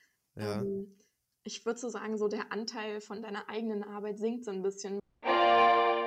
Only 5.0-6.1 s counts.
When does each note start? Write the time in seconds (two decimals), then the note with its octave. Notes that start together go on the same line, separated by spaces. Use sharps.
5.24 A#3 F4 D5 G5